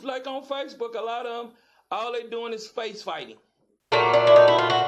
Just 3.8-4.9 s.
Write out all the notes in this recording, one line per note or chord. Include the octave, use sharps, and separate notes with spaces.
A#2 F#3 A3 A#3
D4
E4
D#4
E4
F4
F#4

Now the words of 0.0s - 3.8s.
Like on Facebook, a lot of them, all they doing is face fighting.